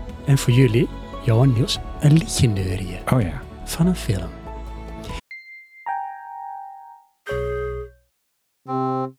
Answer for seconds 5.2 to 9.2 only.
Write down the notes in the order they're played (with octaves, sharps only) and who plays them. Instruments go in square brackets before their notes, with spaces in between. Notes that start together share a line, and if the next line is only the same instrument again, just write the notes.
[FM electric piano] C7
G5 G#5 A#5
[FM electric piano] B1 C#5 G6 [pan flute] G#4
[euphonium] C3 [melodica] C4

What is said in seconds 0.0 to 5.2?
en voor jullie, Johan Niels, een liedje neurien. Oh ja. van een film.